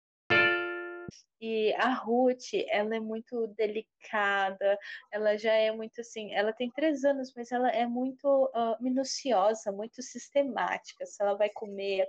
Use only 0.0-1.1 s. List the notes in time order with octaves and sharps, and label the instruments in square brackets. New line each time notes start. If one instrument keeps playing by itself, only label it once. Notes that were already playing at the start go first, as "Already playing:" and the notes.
[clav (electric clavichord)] F4 A4 D5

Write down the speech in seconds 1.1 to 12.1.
E a Ruth, ela é muito delicada, ela já é muito assim, ela tem três anos, mas ela é muito uh, minuciosa, muito sistemática. Se ela vai comer, a